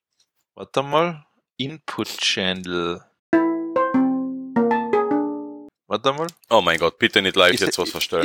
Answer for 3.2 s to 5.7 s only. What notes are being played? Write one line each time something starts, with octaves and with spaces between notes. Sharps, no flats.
E4
C5
C4
A#3
A5
G#4
D4